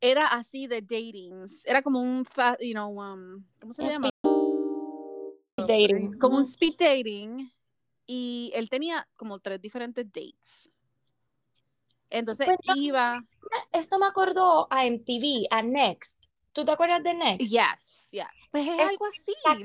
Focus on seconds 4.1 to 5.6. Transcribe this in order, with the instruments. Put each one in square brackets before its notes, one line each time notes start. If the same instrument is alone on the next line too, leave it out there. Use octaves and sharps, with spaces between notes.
[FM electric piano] D4 D#4 G4 A#4